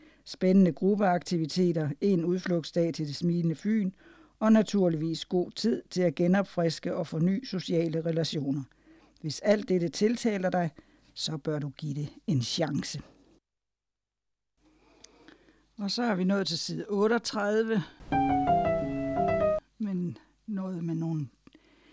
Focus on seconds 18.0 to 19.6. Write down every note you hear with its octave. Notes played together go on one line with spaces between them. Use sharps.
C#3 G5
F#5
E3 G3 F5
E5
C#3
E3 G3 F5
E5
D#5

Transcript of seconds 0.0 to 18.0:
spændende gruppeaktiviteter, en udflugtsdag til det smilende Fyn og naturligvis god tid til at genopfriske og forny sociale relationer. Hvis alt dette tiltaler dig, så bør du give det en chance. Og så er vi nået til side 38,